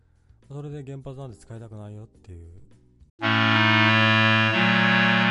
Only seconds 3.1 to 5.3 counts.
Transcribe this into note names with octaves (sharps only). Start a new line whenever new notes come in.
A2 A3 C#4
D#4
C#5
A#2 F#3 A3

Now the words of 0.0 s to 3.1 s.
それで原発なんて使いたくないよっていう